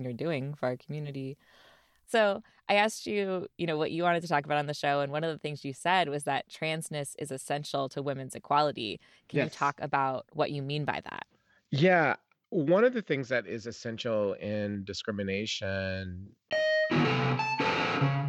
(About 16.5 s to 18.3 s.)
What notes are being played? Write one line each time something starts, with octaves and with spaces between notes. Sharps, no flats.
D#5
D#3 E3 F#3 B3 E4
C3 B3 A4
A5
C#4 G#4 A4 B4 C5
C#3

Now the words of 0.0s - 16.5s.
you're doing for our community. So I asked you, you know, what you wanted to talk about on the show, and one of the things you said was that transness is essential to women's equality. Can yes. you talk about what you mean by that? Yeah, one of the things that is essential in discrimination